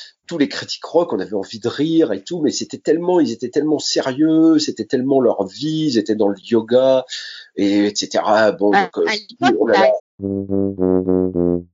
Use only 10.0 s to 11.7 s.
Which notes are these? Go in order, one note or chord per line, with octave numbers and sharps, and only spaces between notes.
G2
G2
F#2
F#2
F2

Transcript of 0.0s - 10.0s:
tous les critiques rock, on avait envie de rire et tout, mais c'était tellement, ils étaient tellement sérieux, c'était tellement leur vie, ils étaient dans le yoga et etc. Bon, donc, euh,